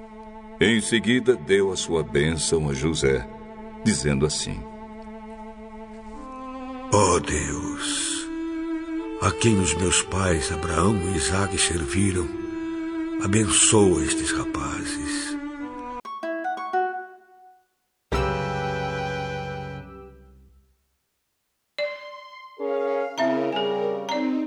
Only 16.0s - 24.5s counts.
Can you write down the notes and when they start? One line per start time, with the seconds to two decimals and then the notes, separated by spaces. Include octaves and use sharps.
16.05 C#6
16.23 E4
16.44 F#5
16.57 C#6
16.73 F#4
18.12 C2 F#2 C#3 G4 B4 G5 E6
21.78 D5 C6
22.58 C#4 G#4 A#4 F5
23.18 C#3 C4 E4 A#4 E5 A#5
23.53 C#3 G3 G#4 G#5
24.09 C4 D#4 D5 A#5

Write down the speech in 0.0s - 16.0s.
Em seguida, deu a sua bênção a José, dizendo assim: Ó oh Deus, a quem os meus pais Abraão e Isaac serviram, abençoa estes rapazes.